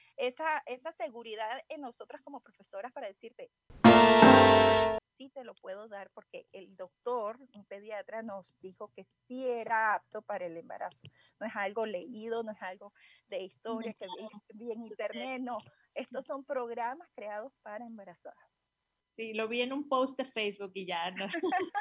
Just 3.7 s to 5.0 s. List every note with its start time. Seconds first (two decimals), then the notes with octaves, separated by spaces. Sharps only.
3.84 A#2 A3 A#4 F5
4.22 G2 C4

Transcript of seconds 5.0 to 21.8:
sí te lo puedo dar porque el doctor, un pediatra, nos dijo que sí era apto para el embarazo. No es algo leído, no es algo de historia que vi, en internet, no. Estos son programas creados para embarazadas. Sí, lo vi en un post de Facebook y ya no.